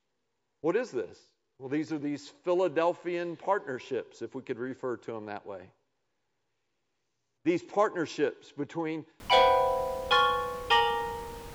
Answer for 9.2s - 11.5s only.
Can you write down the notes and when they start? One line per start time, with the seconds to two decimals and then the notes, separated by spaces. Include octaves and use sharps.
9.30 B4 C5 E5 F#5 G5 B5
10.11 B4 G#5 C6 C#6 F6 A6
10.70 A#4 G#5 A#5 D6 A#6 F#7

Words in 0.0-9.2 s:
What is this? Well, these are these Philadelphian partnerships, if we could refer to them that way these partnerships between